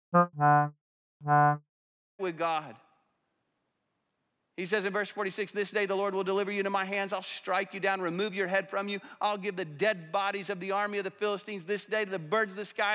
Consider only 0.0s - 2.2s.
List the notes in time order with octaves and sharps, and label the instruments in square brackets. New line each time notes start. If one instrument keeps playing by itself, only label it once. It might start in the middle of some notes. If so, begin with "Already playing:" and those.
[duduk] F3
D3
D3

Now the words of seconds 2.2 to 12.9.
with God. He says in verse 46 This day the Lord will deliver you into my hands. I'll strike you down, remove your head from you. I'll give the dead bodies of the army of the Philistines this day to the birds of the sky